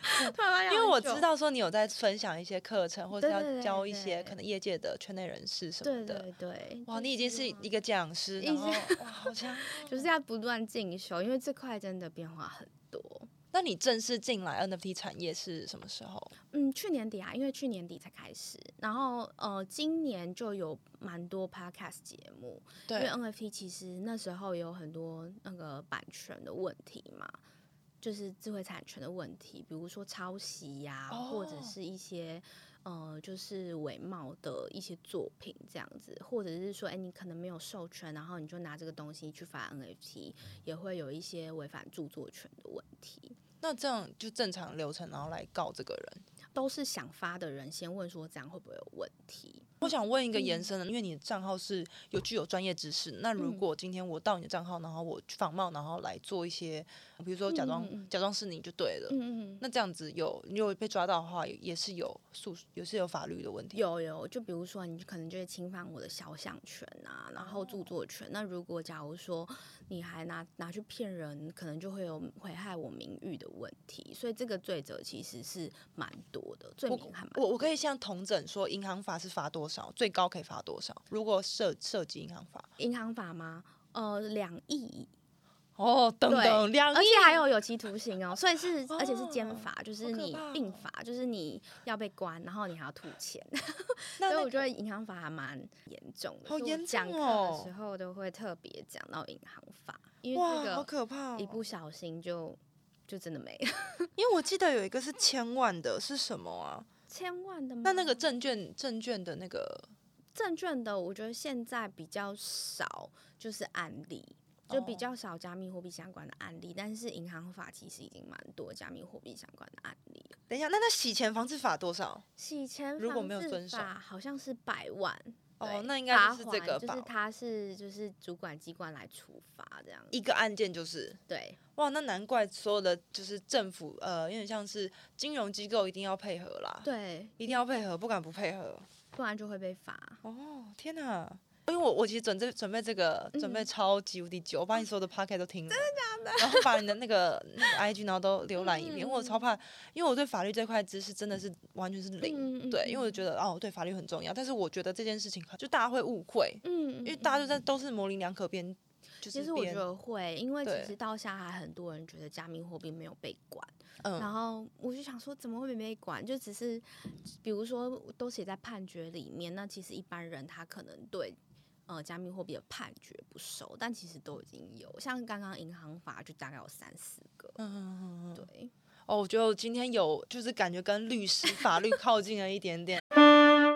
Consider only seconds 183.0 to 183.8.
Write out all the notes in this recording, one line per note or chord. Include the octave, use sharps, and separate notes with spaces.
D4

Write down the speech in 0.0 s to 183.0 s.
因为我知道说你有在分享一些课程，或者要教一些可能业界的圈内人士什么的。对对对，哇，你已经是一个讲师，然后哇，好强，就是要不断进修，因为这块真的变化很多。那你正式进来 NFT 产业是什么时候？嗯，去年底啊，因为去年底才开始，然后呃，今年就有蛮多 podcast 节目。对，因为 NFT 其实那时候有很多那个版权的问题嘛，就是智慧产权的问题，比如说抄袭呀、或者是一些 呃，就是伪冒的一些作品这样子，或者是说，哎，你可能没有授权，然后你就拿这个东西去发 NFT，也会有一些违反著作权的问题。那这样就正常流程，然后来告这个人，都是想发的人先问说这样会不会有问题？我想问一个延伸的，因为你的账号是有具有专业知识，那如果今天我盗你的账号，然后我仿冒，然后来做一些，比如说假装、嗯、假装是你就对了，嗯嗯，那这样子有你有被抓到的话，也是有诉，也是有法律的问题。有有，就比如说你可能就会侵犯我的肖像权啊，然后著作权。那如果假如说你还拿拿去骗人，可能就会有毁害我名誉的问题。所以这个罪责其实是蛮多的，罪名还蛮。我我可以向同整说，银行法是罚多少？最高可以罚多少？如果涉涉及银行法，银行法吗？呃，两亿哦，等等，两亿，而且还有有期徒刑哦，所以是、哦、而且是监罚，就是你并罚，就是你要被关，然后你还要吐钱。那所以我觉得银行法还蛮严重的，好严重哦。讲课的时候都会特别讲到银行法，因为这个好可怕，一不小心就就真的没了。因为我记得有一个是千万的，是什么啊？千万的吗？那那个证券证券的那个证券的，我觉得现在比较少，就是案例，就比较少加密货币相关的案例。但是银行法其实已经蛮多加密货币相关的案例。等一下，那那洗钱防治法多少？洗钱如果没有遵守，好像是百万。哦，那应该是这个，就是他是就是主管机关来处罚这样。一个案件就是对。哇，那难怪所有的就是政府呃，有点像是金融机构一定要配合啦。对，一定要配合，不敢不配合，不然就会被罚。哦，天哪！因为我我其实准备准备这个准备超级无敌久，嗯，我把你所有的 podcast 都听了，真的假的？然后把你的那个那个 IG 然后都浏览一遍，嗯，我超怕，因为我对法律这块知识真的是完全是零，嗯，对，因为我觉得哦，对法律很重要，但是我觉得这件事情就大家会误会，嗯，因为大家就在都是模棱两可边，就是，其实我觉得会，因为其实到现在还很多人觉得加密货币没有被管，嗯，然后我就想说怎么会没被管？就只是比如说都写在判决里面，那其实一般人他可能对。呃，加密货币的判决不收，但其实都已经有，像刚刚银行法就大概有三四个。嗯嗯嗯，对。哦，我觉得我今天有就是感觉跟律师法律靠近了一点点。